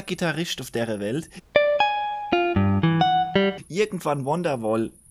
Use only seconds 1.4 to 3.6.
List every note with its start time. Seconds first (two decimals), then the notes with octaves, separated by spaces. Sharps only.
1.56 D5
1.80 G#5
2.33 F4
2.56 G2
2.83 E3
3.01 F#5
3.36 G3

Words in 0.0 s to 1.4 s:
Gitarrist auf der Welt